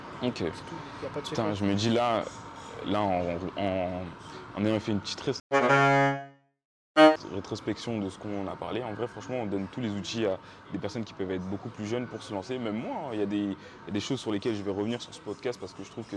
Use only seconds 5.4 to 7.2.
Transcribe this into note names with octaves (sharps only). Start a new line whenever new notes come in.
C#3
B2
C#3
D#3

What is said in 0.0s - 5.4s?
Ok. je me dis là, là en, ayant fait une petite